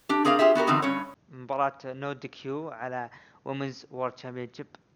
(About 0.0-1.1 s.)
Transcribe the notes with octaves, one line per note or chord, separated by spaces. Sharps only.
D4 G4
C4 G#4 A#4 D5 F5
F4 G4 G#4 E5
B3 F#4 G4 A#4
E2 D3 C4 D#4 F#4
G2 C#4 C#5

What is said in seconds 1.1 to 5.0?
مباراة no DQ على Women's World Championship